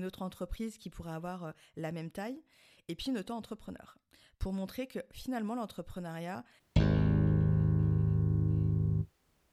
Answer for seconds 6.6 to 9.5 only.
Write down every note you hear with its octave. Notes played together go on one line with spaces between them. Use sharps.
G#1 D#2